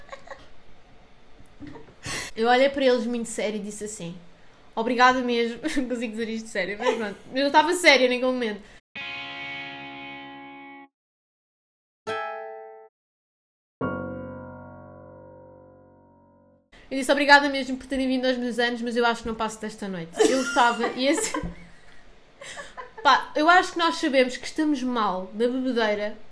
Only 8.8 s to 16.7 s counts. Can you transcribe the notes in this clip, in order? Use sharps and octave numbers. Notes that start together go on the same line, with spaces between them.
C#4 F4
A4 E5 G5 G#5
F#1 B3 C#6 F6